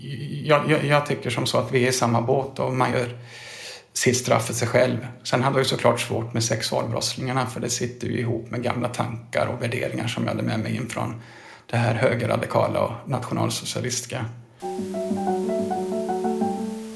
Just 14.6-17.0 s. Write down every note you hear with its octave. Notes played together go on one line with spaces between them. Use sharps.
F#3 G5
G2
F#3 E5
G2
G5
F#3 F#5
A3
E5
G2
F#5
F#3
A3 E5
F#3 F#5
A3 F#5
G2 G5
A3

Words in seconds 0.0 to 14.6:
jag, jag, jag, tycker som så att vi är i samma båt och man gör sitt straff för sig själv. Sen hade jag ju såklart svårt med sexualbrottslingarna för det sitter ju ihop med gamla tankar och värderingar som jag hade med mig in från det här högerradikala och nationalsocialistiska.